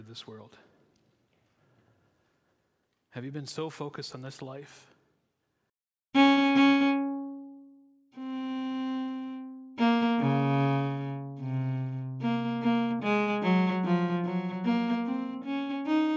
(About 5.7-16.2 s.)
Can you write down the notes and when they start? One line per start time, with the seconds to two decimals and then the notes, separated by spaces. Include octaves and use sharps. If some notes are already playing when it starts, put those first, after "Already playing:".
6.15 C#4
6.56 C#4
8.17 C4
9.79 A#3
10.20 C#3
11.40 C3
12.22 A#3
12.63 A#3
13.03 G#3
13.43 F#3
13.84 F3
14.25 F#3
14.65 A#3
15.05 C4
15.45 C#4
15.86 D#4